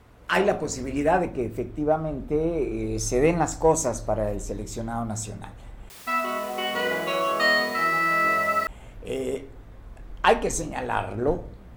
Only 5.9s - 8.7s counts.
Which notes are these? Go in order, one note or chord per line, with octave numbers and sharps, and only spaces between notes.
B3 E5
G#3 F#4
B3
G#3 F#4
F#2 B4
E3
E3 C#5
G#3
B3 D#5
F#2
E3 E5
E3
G#3
F#2
G#3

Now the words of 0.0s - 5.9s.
hay la posibilidad de que efectivamente eh, se den las cosas para el seleccionado nacional.